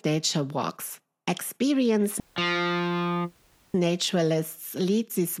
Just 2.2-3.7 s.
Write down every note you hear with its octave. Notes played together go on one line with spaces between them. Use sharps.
F3